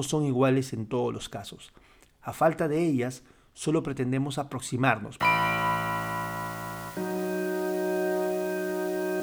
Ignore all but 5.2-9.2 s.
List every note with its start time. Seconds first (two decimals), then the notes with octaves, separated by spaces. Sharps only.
5.21 A1 B5 D7
6.97 F#3 D#4